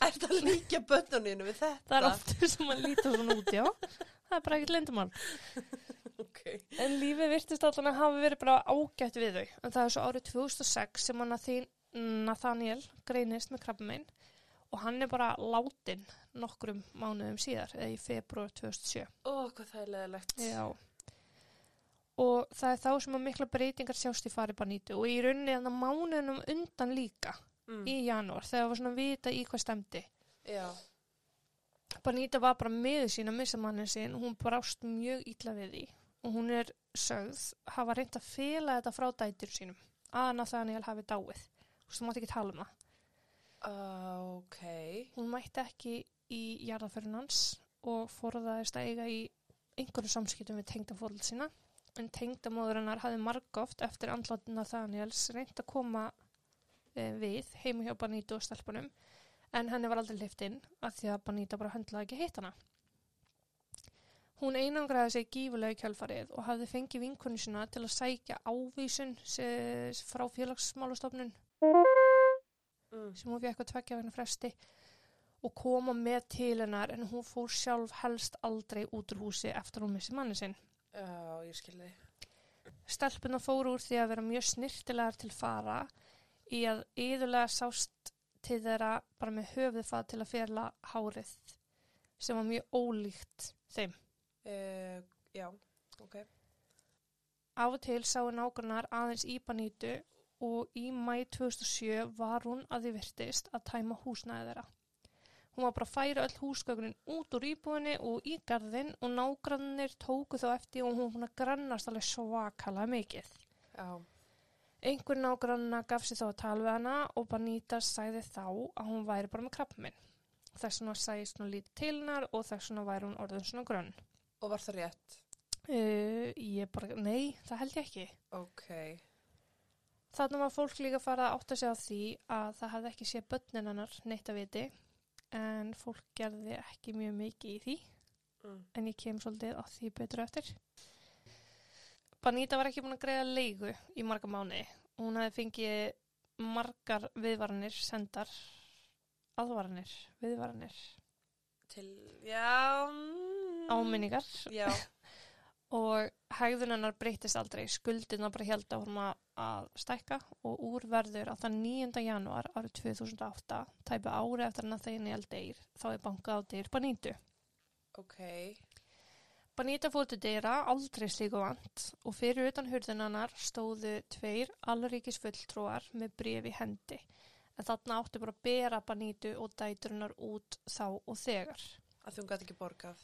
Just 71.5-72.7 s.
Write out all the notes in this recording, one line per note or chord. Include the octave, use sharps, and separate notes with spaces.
D#4
F4
C5
C5